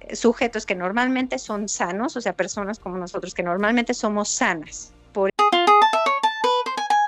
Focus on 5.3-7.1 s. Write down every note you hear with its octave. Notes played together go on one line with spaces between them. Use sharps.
G#4
F4
G#4
A5
E5
C#5
A5
B4
C5
G#5
G#5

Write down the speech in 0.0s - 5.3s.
sujetos que normalmente son sanos, o sea, personas como nosotros que normalmente somos sanas, por